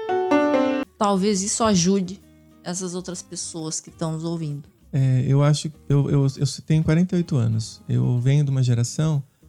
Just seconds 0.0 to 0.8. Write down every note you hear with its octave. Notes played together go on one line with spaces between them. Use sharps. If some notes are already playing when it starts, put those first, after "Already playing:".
Already playing: A4
F#4
D4
C4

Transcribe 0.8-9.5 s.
talvez isso ajude essas outras pessoas que estão nos ouvindo. É, eu acho que eu, eu, eu tenho 48 anos. Eu venho de uma geração